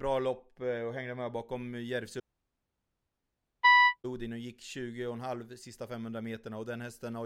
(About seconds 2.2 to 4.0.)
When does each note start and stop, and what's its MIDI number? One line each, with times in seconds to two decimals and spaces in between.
3.64 3.88 83